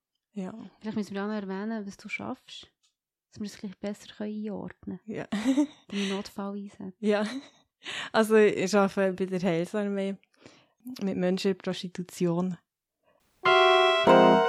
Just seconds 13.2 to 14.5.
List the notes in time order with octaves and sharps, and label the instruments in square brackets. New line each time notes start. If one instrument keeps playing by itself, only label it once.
[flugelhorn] F#4 [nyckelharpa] G4 E5 [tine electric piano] C6 F6
[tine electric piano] F3 G#3 C4 [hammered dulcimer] A#4 C5 [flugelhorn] E5 [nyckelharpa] F#5